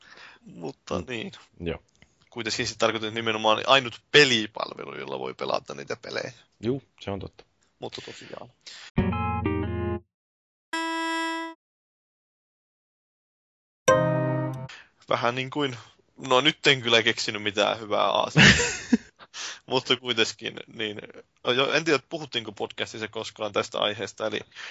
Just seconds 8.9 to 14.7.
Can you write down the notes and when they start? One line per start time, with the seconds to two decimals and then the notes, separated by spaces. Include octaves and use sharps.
8.98 F2 A2 F#3 G3 A#3
9.12 G#5 C6 E6
9.46 D#4 G4
9.63 G#3 F4
10.73 E4
13.88 C3 E3 D#4 C5 D#5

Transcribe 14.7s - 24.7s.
vähän niin kuin, no nyt en kyllä keksinyt mitään hyvää aasia. Mutta kuitenkin, niin, en tiedä, puhuttiinko podcastissa koskaan tästä aiheesta, eli